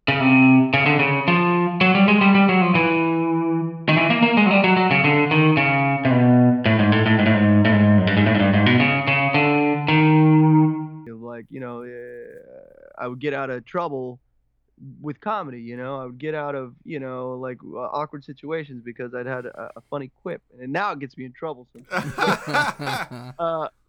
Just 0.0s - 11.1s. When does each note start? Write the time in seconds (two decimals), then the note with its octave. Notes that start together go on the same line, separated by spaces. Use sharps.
0.08 C#3
0.20 C3
0.74 C#3
0.86 D3
0.99 C#3
1.28 F3
1.81 F#3
1.95 G3
2.08 G#3
2.21 G3
2.35 G3
2.49 F#3
2.61 F3
2.75 E3
3.89 D#3
3.97 E3
4.10 A#3
4.22 A#3
4.37 G#3
4.46 F#3
4.51 G3
4.64 F#3
4.77 F#3
4.91 C#3
5.04 D3
5.31 D#3
5.57 C#3
6.05 C3
6.11 B2
6.66 A2
6.79 G#2
6.92 A2
7.06 A2
7.19 G#2
7.26 A2
7.34 G#2
7.65 A2
7.72 G#2
7.98 F#2
8.07 G2
8.17 G#2
8.26 A2
8.35 G#2
8.40 G2
8.54 G#2
8.66 B2
8.80 C#3
9.08 C#3
9.34 D3
9.88 D#3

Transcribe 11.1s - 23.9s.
Of like, you know, uh, I would get out of trouble with comedy. You know, I would get out of you know like uh, awkward situations because I'd had a, a funny quip, and now it gets me in trouble. Sometimes uh,